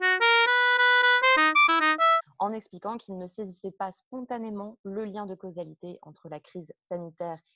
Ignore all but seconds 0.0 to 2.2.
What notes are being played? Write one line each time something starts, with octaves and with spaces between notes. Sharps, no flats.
F#4
A#4
B4
B4
B4
C5
D#4
D6
E4
D#4
E5